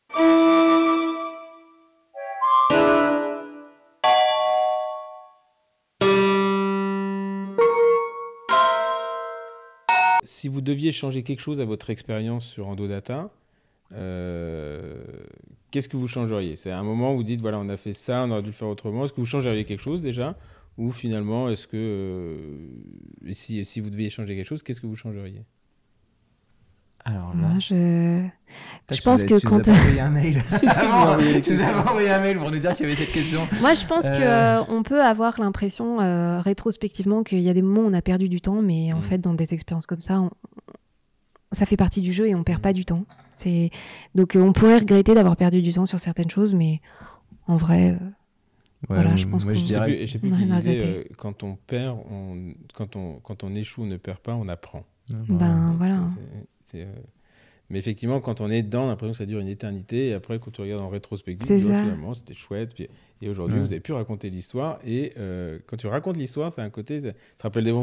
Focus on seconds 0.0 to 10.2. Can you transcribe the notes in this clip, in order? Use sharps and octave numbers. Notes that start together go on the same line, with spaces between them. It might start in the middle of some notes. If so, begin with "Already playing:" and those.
E4 D6
C#5 E5 G5
C6 D6
D4 E4 G#4 B4 A#5 F#6
D#5 F#5 A5 C#6
G3
A#4 C#6
A#4 C5 E5
F#5 A#5